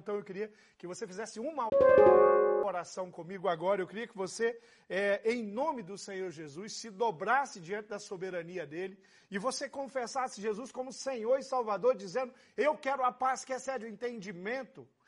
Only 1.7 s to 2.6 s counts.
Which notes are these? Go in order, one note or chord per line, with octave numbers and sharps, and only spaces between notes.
C#5
C5
D5
G#4
F#4